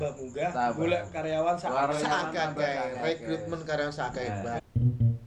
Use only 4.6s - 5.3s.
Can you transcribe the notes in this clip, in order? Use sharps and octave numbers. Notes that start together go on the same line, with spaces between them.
A#2
B2
A#2